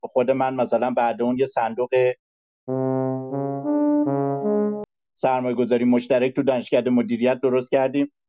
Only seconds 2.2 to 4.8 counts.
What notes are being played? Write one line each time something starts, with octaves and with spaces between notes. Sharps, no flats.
C3
C#3
D4
C#3
G#3